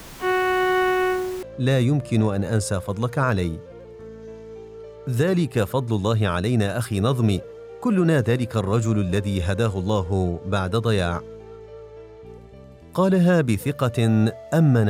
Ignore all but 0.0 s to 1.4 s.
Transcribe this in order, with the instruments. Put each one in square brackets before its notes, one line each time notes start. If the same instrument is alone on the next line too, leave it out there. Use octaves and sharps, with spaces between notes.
[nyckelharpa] F#4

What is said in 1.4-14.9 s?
لا يمكن أن أنسى فضلك علي. ذلك فضل الله علينا أخي نظمي كلنا ذلك الرجل الذي هداه الله بعد ضياع. قالها بثقة أمن